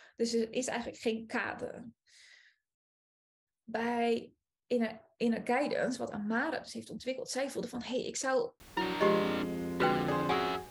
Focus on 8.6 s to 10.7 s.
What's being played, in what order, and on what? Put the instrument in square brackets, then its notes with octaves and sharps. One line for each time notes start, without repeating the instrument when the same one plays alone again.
[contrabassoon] F#3 [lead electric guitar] D4 A#4 [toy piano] E4
[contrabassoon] F3 [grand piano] G#3 [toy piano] G4 D#5
[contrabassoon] F2
[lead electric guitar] D3 [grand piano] G#3 F#6 [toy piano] F#4 B4 G5
[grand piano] G#4 C5 [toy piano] D5
[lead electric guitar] C#4 E5 [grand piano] F#4 G#4 [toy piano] G#5